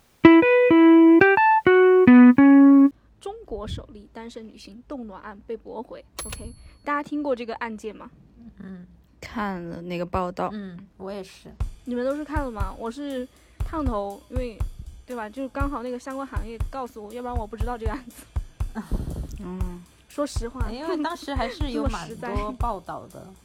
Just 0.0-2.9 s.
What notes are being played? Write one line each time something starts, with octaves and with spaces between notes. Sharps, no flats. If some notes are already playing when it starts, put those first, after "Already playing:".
E4
B4
E4
G4
A5
F#4
B3
C#4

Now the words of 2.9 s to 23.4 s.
中国首例单身女性冻卵案被驳回。OK，大家听过这个案件吗？嗯，看了那个报道。嗯，我也是。你们都是看了吗？我是烫头，因为对吧？就是刚好那个相关行业告诉我，要不然我不知道这个案子。嗯，说实话，因为当时还是 有蛮多报道的。